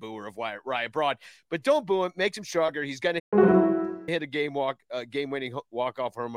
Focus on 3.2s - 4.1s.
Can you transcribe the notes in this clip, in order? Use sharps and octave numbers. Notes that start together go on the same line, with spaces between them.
G#3
F#4
F#3
E4